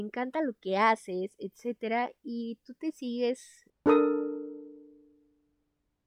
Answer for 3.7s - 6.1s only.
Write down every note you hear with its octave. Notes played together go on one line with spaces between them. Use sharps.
D4 A4 A#4 D#6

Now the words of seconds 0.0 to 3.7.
encanta lo que haces, etcétera, y tú te sigues